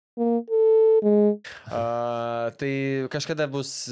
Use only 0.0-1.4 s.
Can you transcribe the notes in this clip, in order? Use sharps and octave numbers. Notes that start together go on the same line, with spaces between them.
A#3
A4
G#3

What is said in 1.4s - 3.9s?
Uh, tai kažkada bus